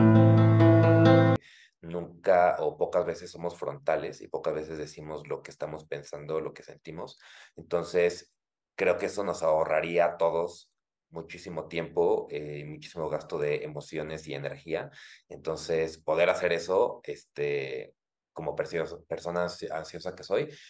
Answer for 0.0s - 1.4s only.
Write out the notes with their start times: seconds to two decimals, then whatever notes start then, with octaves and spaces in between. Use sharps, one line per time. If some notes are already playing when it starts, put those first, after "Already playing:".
Already playing: A2 E3 A3
0.15 C4
0.37 C4
0.60 E3
0.83 E3
1.05 C4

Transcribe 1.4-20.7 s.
nunca o pocas veces somos frontales y pocas veces decimos lo que estamos pensando, lo que sentimos. Entonces, creo que eso nos ahorraría a todos muchísimo tiempo eh, y muchísimo gasto de emociones y energía. Entonces, poder hacer eso, este, como persona ansi- ansiosa que soy,